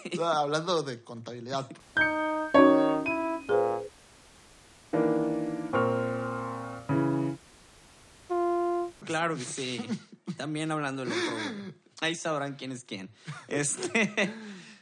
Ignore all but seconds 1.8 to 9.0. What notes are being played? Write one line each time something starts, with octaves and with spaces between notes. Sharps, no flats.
D#4 G6 C#7
D#3 C#4 D#4 F#4 C#5
E4 D#7
A#2 G#4 B4 C5
D#3 E3 A#3 D4
A#2 C4 A#4 C6 C#6 F6
C#3 E3
F4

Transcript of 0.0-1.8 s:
Hablando de contabilidad, pues.